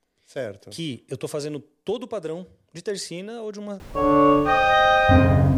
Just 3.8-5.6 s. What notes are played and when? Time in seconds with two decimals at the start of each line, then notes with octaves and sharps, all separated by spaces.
3.95 D3 C#5
4.46 C5 D#5 G5
5.09 F#1 C#3 C4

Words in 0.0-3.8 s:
Certo. Que eu tô fazendo todo o padrão de tercina ou de uma.